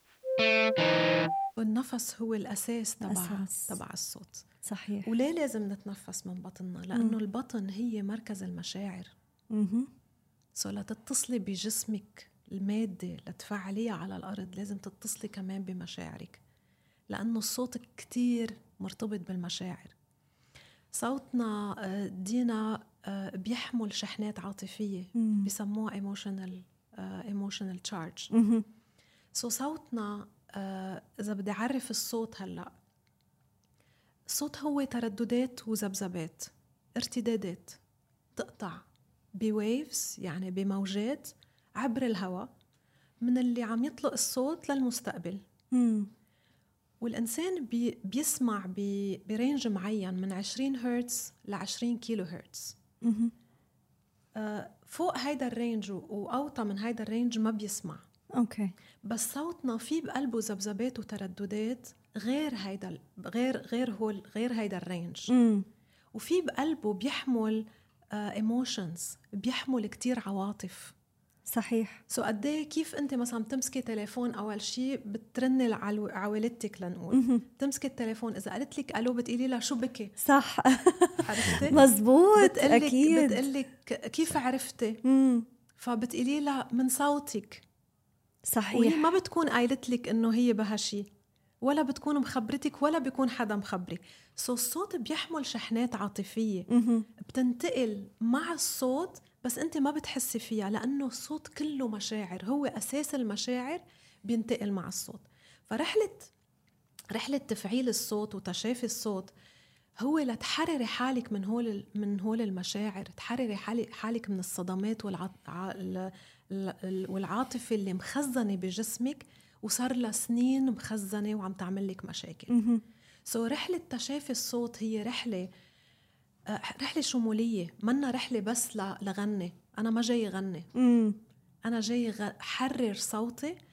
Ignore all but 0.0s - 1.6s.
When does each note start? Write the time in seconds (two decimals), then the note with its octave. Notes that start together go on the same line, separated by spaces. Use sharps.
0.24 C5
0.39 A3
0.78 E3 D#4
1.26 G5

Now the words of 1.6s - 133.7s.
so, النفس هو الأساس تبع تبع الصوت. صحيح. وليه لازم نتنفس من بطننا؟ لأنه مم. البطن هي مركز المشاعر. so لتتصلي بجسمك. المادة لتفعليها على الأرض لازم تتصلي كمان بمشاعرك لأنه الصوت كتير مرتبط بالمشاعر. صوتنا آه، دينا آه، بيحمل شحنات عاطفية بسموها emotional uh, emotional charge. so صوتنا إذا بدي أعرف الصوت هلأ الصوت هو ترددات وذبذبات ارتدادات تقطع ب waves يعني بموجات عبر الهواء من اللي عم يطلق الصوت للمستقبل. والإنسان بي بيسمع ب range معين من 20 هرتز ل 20 كيلو هرتز. آه فوق هيدا ال range وأوطى من هيدا ال range ما بيسمع. okay. بس صوتنا في بقلبه ذبذبات وترددات غير هيدا غير غير هو غير هيدا ال range. مم. وفي بقلبه بيحمل emotions آه بيحمل كتير عواطف. صحيح. so قد إيه كيف أنت مثلا بتمسكي تليفون اول شيء بترني على والدتك لنقول؟ بتمسكي التليفون إذا قالت لك ألو بتقولي لها شو بكي؟ صح. عرفتي؟ مزبوط أكيد. بتقلك كيف عرفتي؟ فبتقولي لها من صوتك. صحيح. وهي ما بتكون قايلت لك إنه هي بها شيء ولا بتكون مخبرتك ولا بيكون حدا مخبرك. سو الصوت بيحمل شحنات عاطفية. بتنتقل مع الصوت بس أنت ما بتحسي فيها لأنه الصوت كله مشاعر هو أساس المشاعر بينتقل مع الصوت. فرحلة رحلة تفعيل الصوت وتشافي الصوت هو لتحرري حالك من هول من هول المشاعر تحرري حالك من الصدمات والعاطفة اللي مخزنة بجسمك وصار لها سنين مخزنة وعم تعمل لك مشاكل. سو so رحلة تشافي الصوت هي رحلة رحلة شمولية منا رحلة بس لغني. أنا ما جاي غني. مم. أنا جاي حرر صوتي